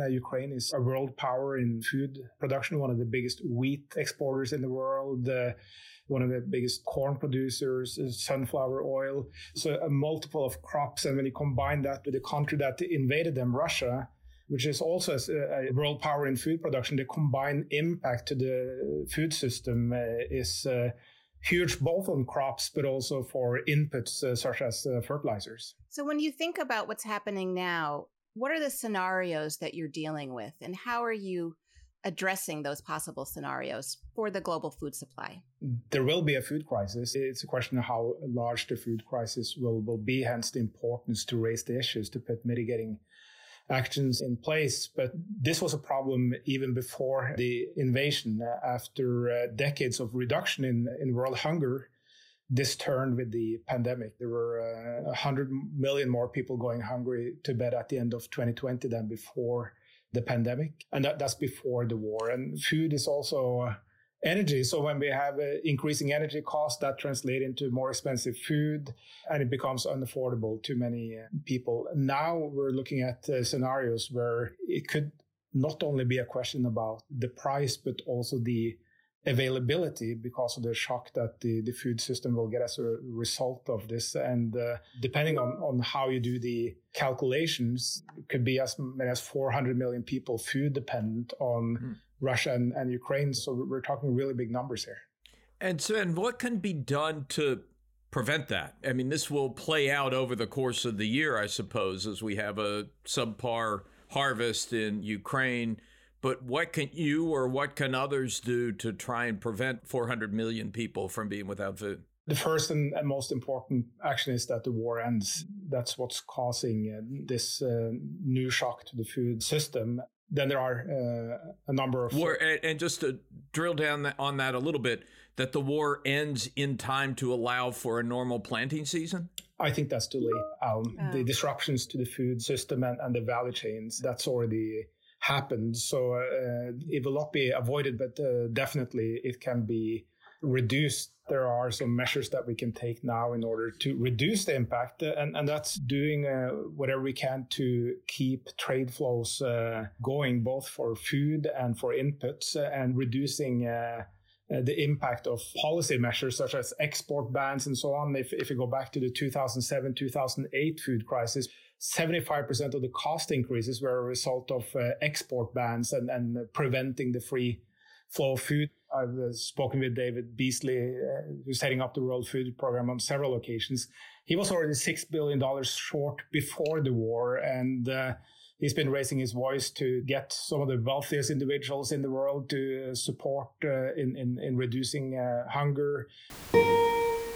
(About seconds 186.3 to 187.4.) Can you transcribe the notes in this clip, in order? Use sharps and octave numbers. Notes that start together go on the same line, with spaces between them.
A#4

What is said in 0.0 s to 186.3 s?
Uh, Ukraine is a world power in food production, one of the biggest wheat exporters in the world, one of the biggest corn producers, sunflower oil. So a multiple of crops. And when you combine that with the country that invaded them, Russia, which is also a world power in food production, the combined impact to the food system uh, is uh, huge both on crops but also for inputs uh, such as uh, fertilizers. So when you think about what's happening now, what are the scenarios that you're dealing with and how are you addressing those possible scenarios for the global food supply? There will be a food crisis. It's a question of how large the food crisis will, will be, hence the importance to raise the issues to put mitigating actions in place. But this was a problem even before the invasion. After uh, decades of reduction in, in world hunger, this turned with the pandemic. There were uh, 100 million more people going hungry to bed at the end of 2020 than before the pandemic. And that, that's before the war. And food is also uh, energy. So when we have uh, increasing energy costs, that translate into more expensive food and it becomes unaffordable to many uh, people. Now we're looking at uh, scenarios where it could not only be a question about the price, but also the availability because of the shock that the, the food system will get as a result of this. And uh, depending on, on how you do the calculations, could be as many as 400 million people food dependent on mm. Russia and, and Ukraine. So we're talking really big numbers here. And so, and what can be done to prevent that? I mean, this will play out over the course of the year, I suppose, as we have a subpar harvest in Ukraine but what can you or what can others do to try and prevent 400 million people from being without food? The first and, most important action is that the war ends. That's what's causing uh, this uh, new shock to the food system. Then there are uh, a number of war, and, and, just to drill down on that a little bit, that the war ends in time to allow for a normal planting season. I think that's too late. Um, oh. The disruptions to the food system and, and the value chains that's already happened. So uh, it will not be avoided, but uh, definitely it can be reduced. There are some measures that we can take now in order to reduce the impact, uh, and, and that's doing uh, whatever we can to keep trade flows uh, going, both for food and for inputs, uh, and reducing uh, the impact of policy measures such as export bans and so on. If, if you go back to the 2007 2008 food crisis, 75% of the cost increases were a result of uh, export bans and, and preventing the free flow of food. I've uh, spoken with David Beasley, uh, who's heading up the World Food Program on several occasions. He was already $6 billion short before the war. And uh, he's been raising his voice to get some of the wealthiest individuals in the world to support uh, in, in, in reducing uh, hunger.